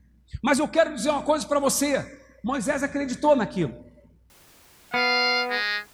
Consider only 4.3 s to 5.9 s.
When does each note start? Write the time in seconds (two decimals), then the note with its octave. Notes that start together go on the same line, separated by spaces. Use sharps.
4.94 B3 F5
5.50 G#3